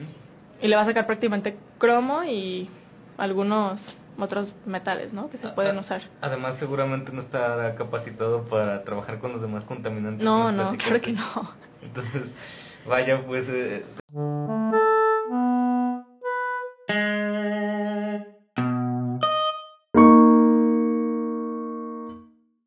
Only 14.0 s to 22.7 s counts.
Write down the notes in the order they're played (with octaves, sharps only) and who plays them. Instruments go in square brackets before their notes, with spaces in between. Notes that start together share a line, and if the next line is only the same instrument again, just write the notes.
[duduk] D3
A3
A4
B3
B4
[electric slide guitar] G#3
B2
D#5
[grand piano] A#3 D#4 C#6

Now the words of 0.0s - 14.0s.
Y le va a sacar prácticamente cromo y algunos otros metales, ¿no? Que se pueden usar. Además, seguramente no está capacitado para trabajar con los demás contaminantes. No, no, claro que no. Entonces, vaya, pues eh,